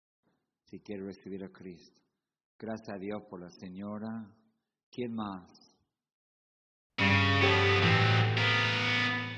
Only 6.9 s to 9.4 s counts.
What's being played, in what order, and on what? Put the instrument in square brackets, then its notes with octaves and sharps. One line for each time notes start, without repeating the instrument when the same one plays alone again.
[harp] G2 C#7 [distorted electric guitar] C#3
[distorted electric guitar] F3 B3 [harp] G4 A4 C#5
[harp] A2 E3 [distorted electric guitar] F#3 C4
[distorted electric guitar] B3 A#4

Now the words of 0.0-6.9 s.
si quiere recibir a Cristo. Gracias a Dios por la señora. ¿Quién más?